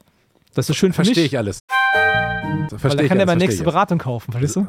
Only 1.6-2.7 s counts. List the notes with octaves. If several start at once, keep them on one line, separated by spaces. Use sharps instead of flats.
G5 C6
F#2 A4 D#5 F#5
A#1
G2 D3 D#3 A#5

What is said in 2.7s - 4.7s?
Verstehe weil dann kann er meine nächste Beratung kaufen, verstehst du?